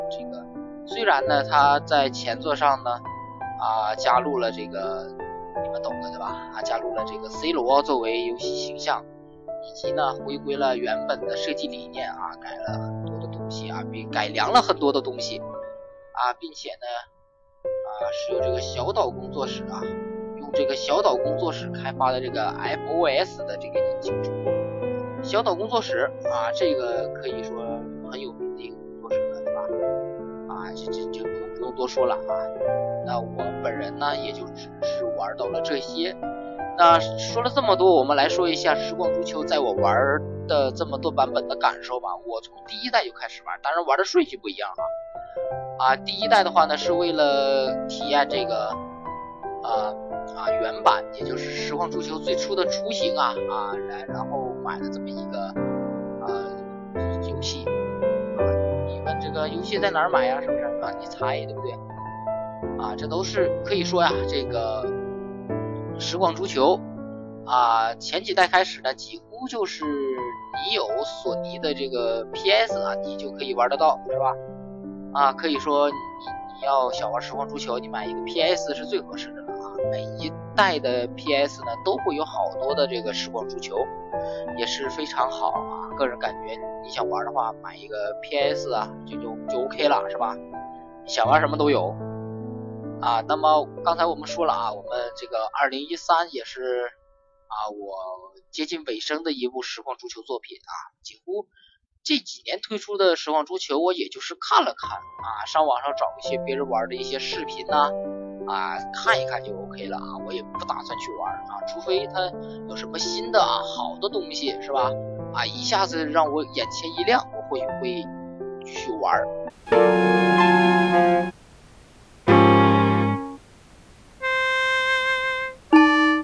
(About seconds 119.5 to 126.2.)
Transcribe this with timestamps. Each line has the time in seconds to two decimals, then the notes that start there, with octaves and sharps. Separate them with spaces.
119.72 F#3 F4 A4 A#4 D5 G#5
120.36 A5 C6 G#6
120.91 F3
122.28 G#2 F3 C#4 F4 G4 A#4
124.23 C5
125.73 D#4 D5 A5